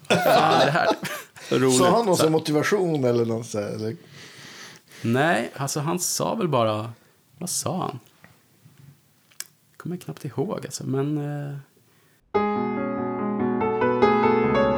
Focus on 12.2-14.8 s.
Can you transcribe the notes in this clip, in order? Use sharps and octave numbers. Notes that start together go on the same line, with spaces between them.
G#3 G#4
B2
C#4
B2
G#3
B2
B2 A4
B2 B4
A3 G#4
B2 A4
C#2
C#5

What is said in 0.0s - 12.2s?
Vad fan är det här? Roligt. Sa han någon sån motivation eller något så här, eller? nej, alltså han sa väl bara, vad sa han? Kommer jag knappt ihåg alltså. Men eh,